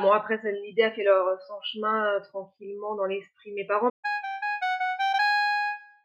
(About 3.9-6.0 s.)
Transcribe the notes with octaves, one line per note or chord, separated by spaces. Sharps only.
G#5
G5
G#5
F#5
F#5
G5
G5
G#5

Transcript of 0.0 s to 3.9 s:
Bon après, l'idée a fait leur son chemin euh, tranquillement dans l'esprit de mes parents,